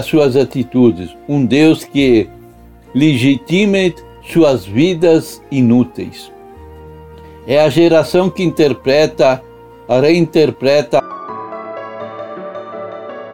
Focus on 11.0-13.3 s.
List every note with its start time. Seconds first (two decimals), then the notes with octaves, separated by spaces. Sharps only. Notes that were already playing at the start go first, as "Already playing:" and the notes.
Already playing: F#3 E4 D6 F#6
11.11 C#6
11.28 A2 B5
11.52 E5
11.65 E4
11.77 C#5
12.00 A2 D5
12.19 D5
12.37 F#3
12.55 D5
12.72 A2 E5
12.92 D5
13.09 B3 C#5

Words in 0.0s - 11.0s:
suas atitudes. Um Deus que legitime suas vidas inúteis. É a geração que interpreta, reinterpreta